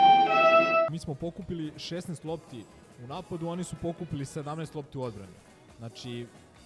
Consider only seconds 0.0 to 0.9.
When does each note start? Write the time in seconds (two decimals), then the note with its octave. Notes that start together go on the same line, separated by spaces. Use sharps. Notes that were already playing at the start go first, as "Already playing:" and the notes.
Already playing: G5
0.30 E5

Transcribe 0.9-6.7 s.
Mi smo pokupili 16 lopti u napadu, oni su pokupili 17 lopti u odbrani. Znači,